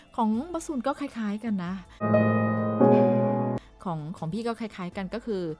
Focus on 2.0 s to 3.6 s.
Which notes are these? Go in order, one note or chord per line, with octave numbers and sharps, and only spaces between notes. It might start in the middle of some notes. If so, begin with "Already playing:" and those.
Already playing: A2 F3 G#3 D#5
D#5
B2 G#3 C#4